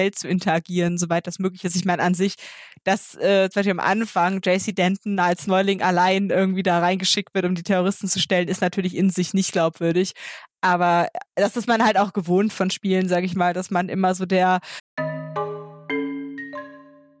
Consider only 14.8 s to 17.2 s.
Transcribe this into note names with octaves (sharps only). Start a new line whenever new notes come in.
D#3 C4 D#5 A6
G#4 D5 G#5 C6 D6
C#4 A4
A#6
D5 C6 G#6